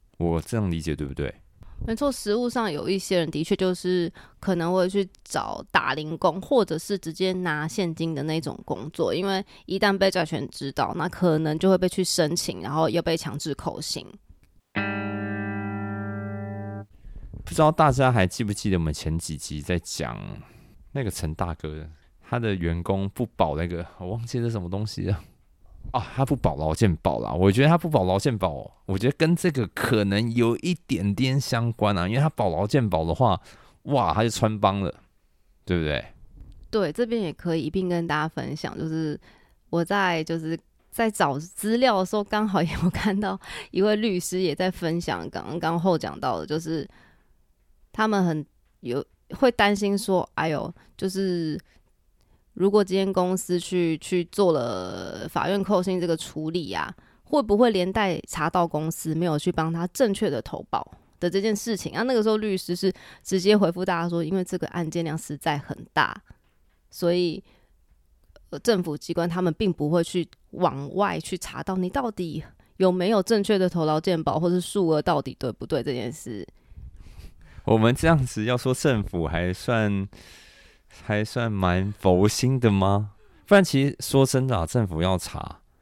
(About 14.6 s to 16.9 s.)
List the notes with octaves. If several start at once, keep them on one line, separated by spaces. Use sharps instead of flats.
G#2 G3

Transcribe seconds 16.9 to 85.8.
不知道大家还记不记得我们前几集在讲那个陈大哥，他的员工不保那个，我忘记是什么东西了。啊，他不保劳健保啦，我觉得他不保劳健保，我觉得跟这个可能有一点点相关啊，因为他保劳健保的话。哇，他就穿帮了，对不对？对，这边也可以一并跟大家分享。就是我在就是在找资料的时候，刚好也有看到一位律师也在分享刚刚后讲到的，就是他们很有会担心说，哎呦，就是如果今天公司去去做了法院扣薪这个处理啊，会不会连带查到公司没有去帮他正确的投保的这件事情啊？那个时候律师是直接回复大家说，因为这个案件量实在很大，所以政府机关他们并不会去往外去查到你到底有没有正确的投劳健保，或是数额到底对不对这件事。我们这样子要说政府还算还算蛮佛心的吗？不然其实说真的啊，政府要查，